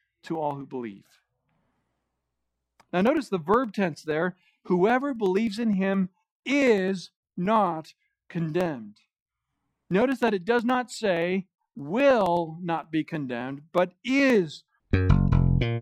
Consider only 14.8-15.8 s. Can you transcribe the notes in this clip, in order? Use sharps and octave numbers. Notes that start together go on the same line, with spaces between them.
F#2
F#1
F1
A#2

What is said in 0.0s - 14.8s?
to all who believe. Now, notice the verb tense there whoever believes in him is not condemned. Notice that it does not say will not be condemned, but is